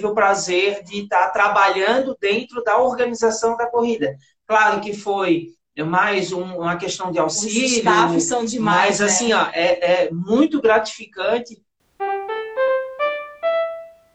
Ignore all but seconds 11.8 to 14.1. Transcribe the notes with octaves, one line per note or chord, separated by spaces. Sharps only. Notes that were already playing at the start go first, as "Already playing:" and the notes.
G4
A4
C5
D5
E5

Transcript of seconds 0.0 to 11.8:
o prazer de estar trabalhando dentro da organização da corrida. Claro que foi mais um, uma questão de auxílio. Os staffs são demais. Mas, assim, ó, é, é muito gratificante